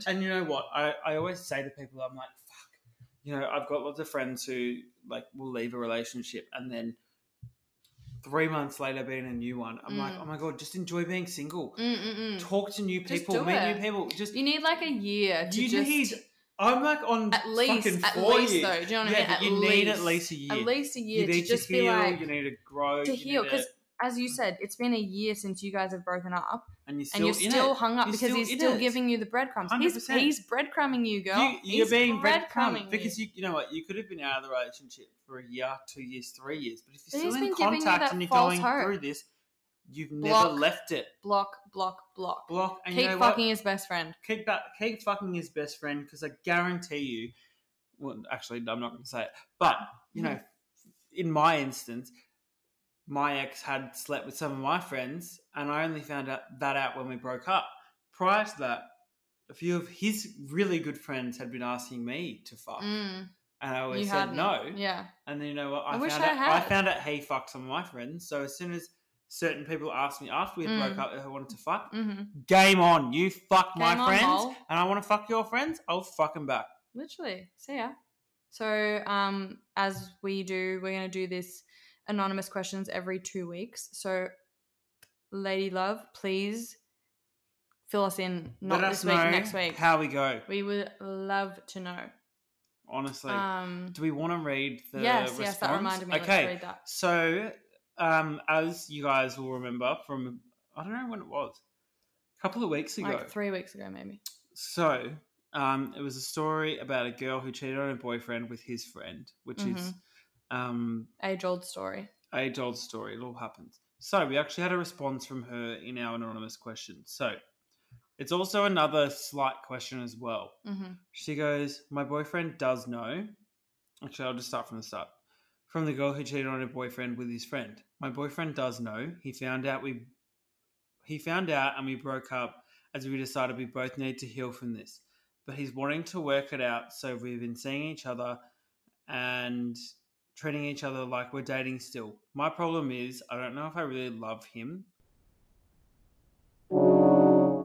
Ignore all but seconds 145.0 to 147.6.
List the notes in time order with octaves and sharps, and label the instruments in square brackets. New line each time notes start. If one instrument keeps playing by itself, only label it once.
[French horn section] C#3 F#3 D4 D#4 F#4